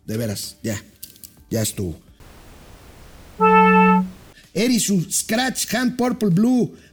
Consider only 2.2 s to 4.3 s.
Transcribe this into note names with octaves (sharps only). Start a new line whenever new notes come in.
F#3 A4